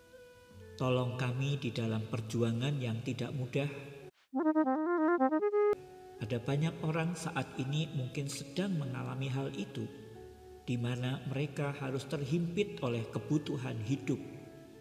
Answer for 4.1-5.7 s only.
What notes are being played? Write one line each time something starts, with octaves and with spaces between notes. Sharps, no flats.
C4
F4
D#4
D#4
C4
D#4
F4
D#4
F4
C4
D#4
G#4
G#4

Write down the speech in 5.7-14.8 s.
Ada banyak orang saat ini mungkin sedang mengalami hal itu di mana mereka harus terhimpit oleh kebutuhan hidup.